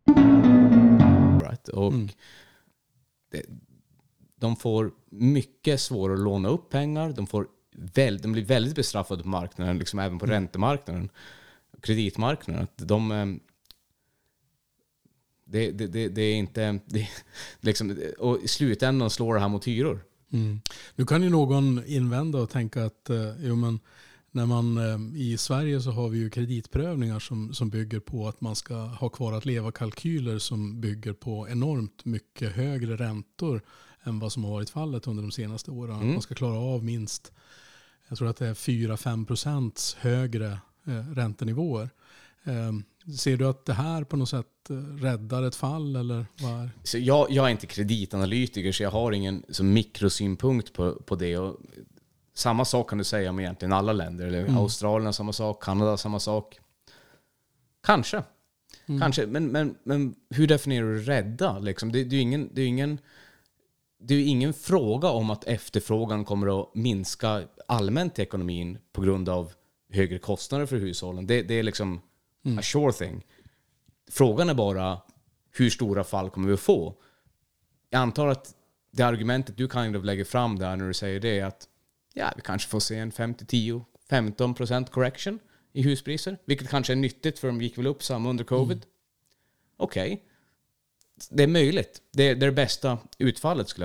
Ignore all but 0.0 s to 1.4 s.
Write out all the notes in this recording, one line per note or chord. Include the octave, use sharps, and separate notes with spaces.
D4
A#1 A2 C#4
B3
A#3
G1 F#2 C#3 A#3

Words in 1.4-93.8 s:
Right? Och det, de får mycket svårare att låna upp pengar. De, får väl, de blir väldigt bestraffade på marknaden, liksom även på räntemarknaden, kreditmarknaden. Att De, eh, det, det, det, det är inte... Det, liksom, och i slutändan slår det här mot hyror. Nu kan ju någon invända och tänka att eh, jo, men när man, eh, i Sverige så har vi ju kreditprövningar som, som bygger på att man ska ha kvar att leva-kalkyler som bygger på enormt mycket högre räntor än vad som har varit fallet under de senaste åren. Man ska klara av minst, jag tror att det är 4-5 procents högre räntenivåer. Eh, ser du att det här på något sätt eh, räddar ett fall eller vad? Så jag, jag är inte kreditanalytiker, så jag har ingen så mikrosynpunkt på, på det. Och samma sak kan du säga om egentligen alla länder. Eller Australien har samma sak, Kanada samma sak. Kanske. Kanske, men, men, men hur definierar du rädda? Liksom? Det, det är ingen, det är ingen, det är ingen fråga om att efterfrågan kommer att minska allmänt i ekonomin på grund av högre kostnader för hushållen. Det, det är liksom a sure thing. Frågan är bara hur stora fall kommer vi att få? Jag antar att det argumentet du kind of lägger fram där när du säger det är att ja, vi kanske får se en 5-10-15% correction i huspriser, vilket kanske är nyttigt för de gick väl upp samma under covid. Okej. Det är möjligt. Det är det bästa utfallet skulle